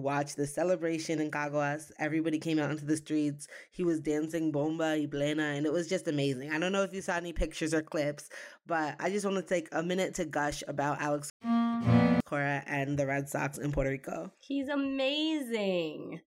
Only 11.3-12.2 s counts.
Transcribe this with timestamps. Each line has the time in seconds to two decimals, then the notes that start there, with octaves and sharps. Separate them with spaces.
11.43 A#3
11.82 F2 A#2 B3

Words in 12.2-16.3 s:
Cora and the Red Sox in Puerto Rico. He's amazing.